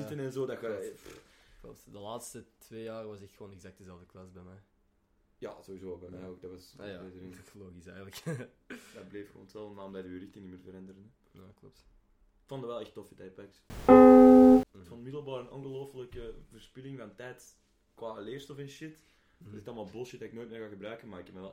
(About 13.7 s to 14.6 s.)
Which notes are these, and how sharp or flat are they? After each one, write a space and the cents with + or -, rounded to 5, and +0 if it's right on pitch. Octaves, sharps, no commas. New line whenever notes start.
C4 -35 G#4 +10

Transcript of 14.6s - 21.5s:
Mhm. Ik vond middelbaar een ongelofelijke verspilling van tijd qua leerstof en shit. Dat is allemaal bullshit dat ik nooit meer ga gebruiken, maar ik heb me wel